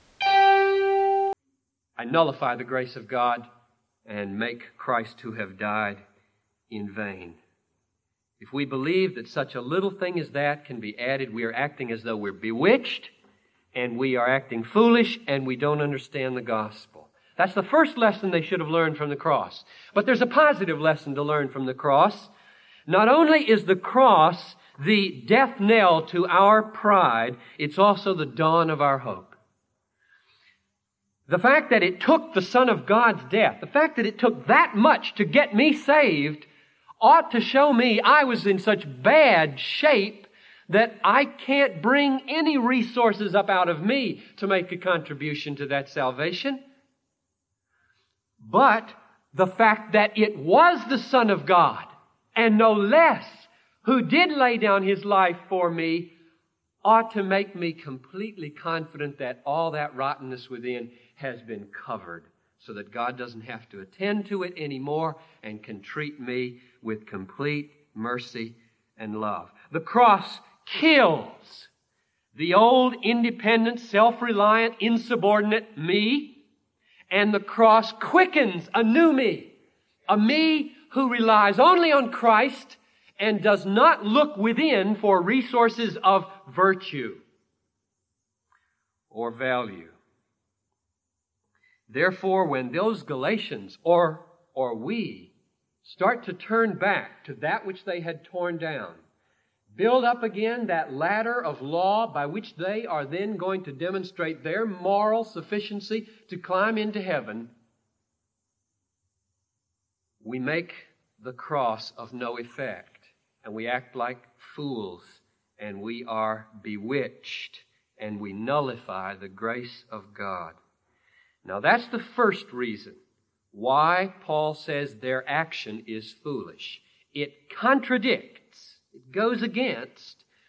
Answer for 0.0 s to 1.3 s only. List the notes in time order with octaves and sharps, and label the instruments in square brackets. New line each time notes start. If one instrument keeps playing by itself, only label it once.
[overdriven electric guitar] G4 G5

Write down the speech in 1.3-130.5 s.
I nullify the grace of God and make Christ to have died in vain. If we believe that such a little thing as that can be added, we are acting as though we're bewitched and we are acting foolish and we don't understand the gospel. That's the first lesson they should have learned from the cross. But there's a positive lesson to learn from the cross. Not only is the cross the death knell to our pride, it's also the dawn of our hope. The fact that it took the Son of God's death, the fact that it took that much to get me saved, ought to show me I was in such bad shape that I can't bring any resources up out of me to make a contribution to that salvation. But the fact that it was the Son of God, and no less, who did lay down his life for me, ought to make me completely confident that all that rottenness within has been covered so that God doesn't have to attend to it anymore and can treat me with complete mercy and love. The cross kills the old independent, self-reliant, insubordinate me and the cross quickens a new me. A me who relies only on Christ and does not look within for resources of virtue or value. Therefore, when those Galatians or, or we start to turn back to that which they had torn down, build up again that ladder of law by which they are then going to demonstrate their moral sufficiency to climb into heaven, we make the cross of no effect and we act like fools and we are bewitched and we nullify the grace of God. Now that's the first reason why Paul says their action is foolish. It contradicts, it goes against